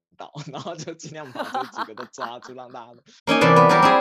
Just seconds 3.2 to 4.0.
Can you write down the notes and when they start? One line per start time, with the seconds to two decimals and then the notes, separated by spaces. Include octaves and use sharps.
3.27 A#3 C#4 D#4 G#5
3.41 C3 E3 D5 F#5 A5
3.56 B3
3.69 F#3 G3 G4 A#4
3.82 C4 E4 G#4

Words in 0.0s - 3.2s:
岛， 然后就尽量把这几个都抓住，让大家